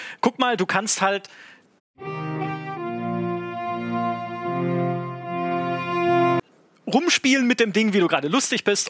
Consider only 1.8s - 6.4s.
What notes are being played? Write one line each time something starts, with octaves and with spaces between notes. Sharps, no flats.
C3 D#3 G4
G4
A#2 F3 F4
A#2 F3
C3 F3
C3 F3 F4
C3 F3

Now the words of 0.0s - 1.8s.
guck mal, du kannst halt